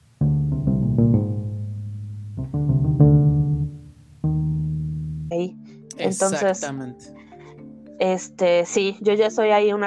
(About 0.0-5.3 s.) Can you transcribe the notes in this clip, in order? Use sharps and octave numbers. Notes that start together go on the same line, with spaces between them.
D2 D3
C2 C3
C2 C3
A#2
A#2
G#2
C2 C3
D2 D3
C2 C3
D#2 D#3
D2 D3
D#2 D#3